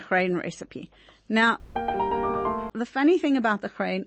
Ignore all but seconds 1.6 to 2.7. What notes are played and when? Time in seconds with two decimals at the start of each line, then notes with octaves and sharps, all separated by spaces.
1.75 A#3 G5
1.88 G5
1.94 G3
1.99 A#5
2.11 A#3 A#5
2.23 D6
2.28 A#3
2.34 D6
2.45 A3 C6